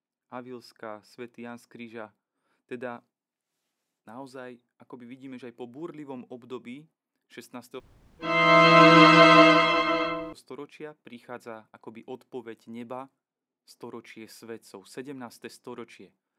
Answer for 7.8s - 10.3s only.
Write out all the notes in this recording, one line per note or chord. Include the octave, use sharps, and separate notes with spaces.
E3 D#4 E5 C6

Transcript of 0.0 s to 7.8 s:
Avilská, svätý Jan Kríža. Teda naozaj akoby vidíme, že aj po búrlivom období 16.